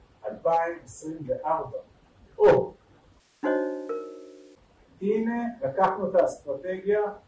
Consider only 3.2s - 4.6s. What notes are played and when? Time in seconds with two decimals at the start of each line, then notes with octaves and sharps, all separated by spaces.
3.43 D4 D#4 F#4 C5 C#5 D#5
3.89 A#4